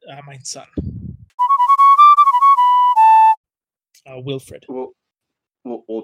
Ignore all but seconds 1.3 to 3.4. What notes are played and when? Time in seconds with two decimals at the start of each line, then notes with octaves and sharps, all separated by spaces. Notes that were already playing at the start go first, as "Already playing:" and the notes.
1.39 B5
1.49 C#6
1.58 B5
1.68 C#6
1.78 C#6
1.98 D6
2.17 D6
2.25 C#6
2.33 B5
2.41 C#6
2.57 B5
2.96 A5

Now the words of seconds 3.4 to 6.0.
uh, Wilfred. We'll, we'll we'll